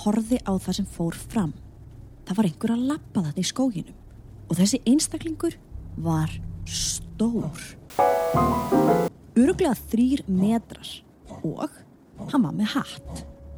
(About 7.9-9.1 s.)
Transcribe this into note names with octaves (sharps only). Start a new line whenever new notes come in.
B4 C#5 E5 F#5 G#5 D6
D#1 B3 F4 C6 D#6
B5
D#3 A#3 C4 G4
F3 G#4 A4 B4 F5